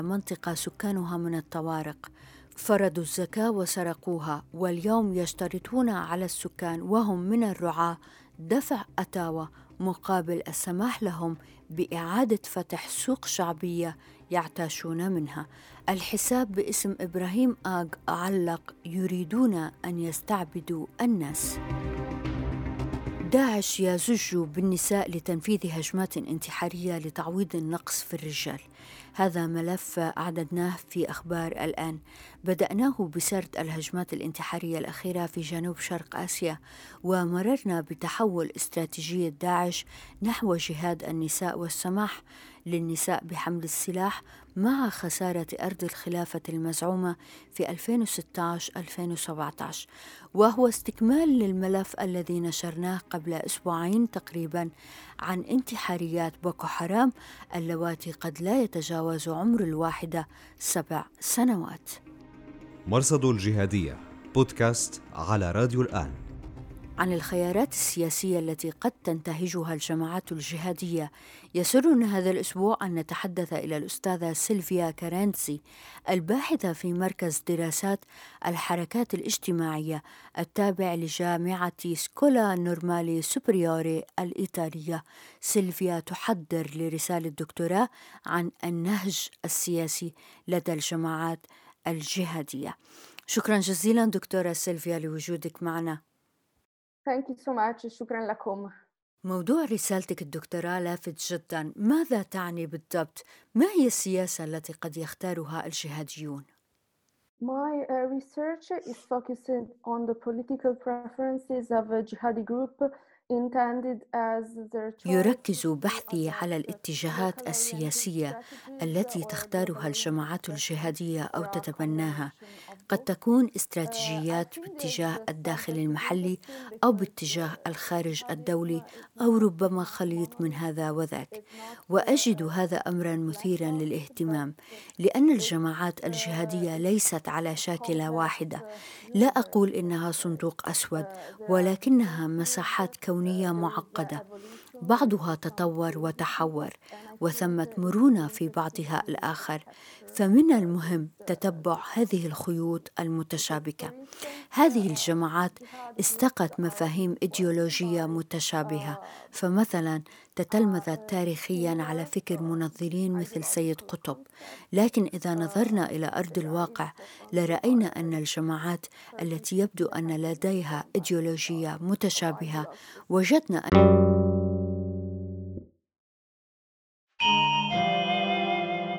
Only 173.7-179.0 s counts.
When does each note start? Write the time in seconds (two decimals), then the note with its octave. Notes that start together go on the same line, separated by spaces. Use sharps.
173.72 F#2 G3
177.20 D3 G#3 A#5 D#7 F#7 G7
177.70 E3 F3 G3 F5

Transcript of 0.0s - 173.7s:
منطقة سكانها من الطوارق. فرضوا الزكاة وسرقوها واليوم يشترطون على السكان وهم من الرعاة دفع أتاوى مقابل السماح لهم بإعادة فتح سوق شعبية يعتاشون منها. الحساب باسم إبراهيم آغ علق يريدون أن يستعبدوا الناس. داعش يزج بالنساء لتنفيذ هجمات انتحارية لتعويض النقص في الرجال. هذا ملف أعددناه في أخبار الآن. بدأناه بسرد الهجمات الانتحارية الأخيرة في جنوب شرق آسيا ومررنا بتحول استراتيجية داعش نحو جهاد النساء والسماح للنساء بحمل السلاح مع خسارة أرض الخلافة المزعومة في 2016-2017 وهو استكمال للملف الذي نشرناه قبل أسبوعين تقريبا عن انتحاريات بوكو حرام اللواتي قد لا يتجاوز عمر الواحدة سبع سنوات. مرصد الجهادية بودكاست على راديو الآن. عن الخيارات السياسية التي قد تنتهجها الجماعات الجهادية. يسرنا هذا الأسبوع أن نتحدث إلى الأستاذة سيلفيا كارانسي الباحثة في مركز دراسات الحركات الاجتماعية التابع لجامعة سكولا نورمالي سوبريوري الإيطالية. سيلفيا تحضر لرسالة دكتوراه عن النهج السياسي لدى الجماعات الجهادية. شكرا جزيلا دكتورة سيلفيا لوجودك معنا. Thank you so much شكرا لكم موضوع رسالتك الدكتوراه لافت جدا ماذا تعني بالضبط؟ ما هي السياسة التي قد يختارها الجهاديون؟ My uh, research is focused on the political preferences of a jihadi group يركز بحثي على الاتجاهات السياسية التي تختارها الجماعات الجهادية أو تتبناها. قد تكون استراتيجيات باتجاه الداخل المحلي أو باتجاه الخارج الدولي أو ربما خليط من هذا وذاك. وأجد هذا امرا مثيرا للاهتمام لأن الجماعات الجهادية ليست على شاكلة واحدة. لا أقول إنها صندوق أسود ولكنها مساحات كونية معقدة. بعضها تطور وتحور وثمة مرونة في بعضها الآخر. فمن المهم تتبع هذه الخيوط المتشابكة. هذه الجماعات استقت مفاهيم إيديولوجية متشابهة. فمثلا تتلمذت تاريخيا على فكر منظرين مثل سيد قطب. لكن إذا نظرنا إلى أرض الواقع لرأينا أن الجماعات التي يبدو أن لديها إيديولوجية متشابهة وجدنا